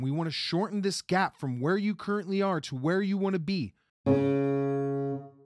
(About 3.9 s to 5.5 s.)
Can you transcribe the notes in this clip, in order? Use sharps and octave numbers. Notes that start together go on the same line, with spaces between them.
C#3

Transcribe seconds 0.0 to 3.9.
We want to shorten this gap from where you currently are to where you want to be.